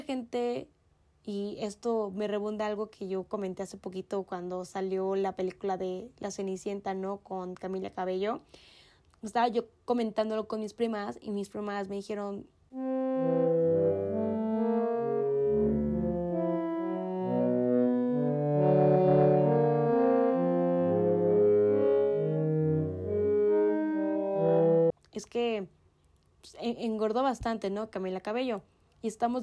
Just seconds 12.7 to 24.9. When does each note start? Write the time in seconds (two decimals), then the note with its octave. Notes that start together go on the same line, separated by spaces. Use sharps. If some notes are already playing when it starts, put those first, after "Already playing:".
12.73 C4
13.17 E3
13.62 G2
14.07 A3
14.52 A#3
14.96 C#3
15.41 D2
15.85 F3
16.30 E4
16.75 F#3
17.20 B2
17.65 B3
18.09 D3
18.54 F#3
18.99 D3
19.43 A#3
19.88 C4
20.33 F3
20.77 G#2
21.23 G#3
21.67 C#4
22.11 D#3
22.56 F#2
23.01 G#3
23.46 D#4
23.90 G3
24.35 E3